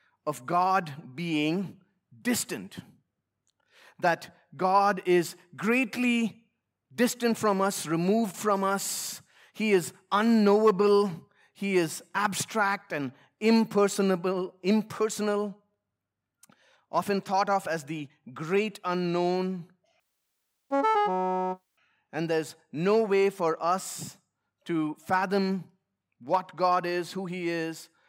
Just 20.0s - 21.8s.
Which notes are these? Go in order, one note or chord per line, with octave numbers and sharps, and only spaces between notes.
C#4
A4
G#4
F#3